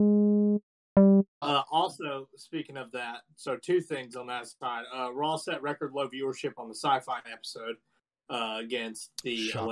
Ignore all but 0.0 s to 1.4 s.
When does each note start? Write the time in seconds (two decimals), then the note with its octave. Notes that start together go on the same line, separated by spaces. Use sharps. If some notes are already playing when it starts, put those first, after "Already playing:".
Already playing: G#3
0.97 G3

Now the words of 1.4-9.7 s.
Uh, also, speaking of that, so two things on that side. Uh, Raw set record low viewership on the sci-fi episode uh, against the Shocker.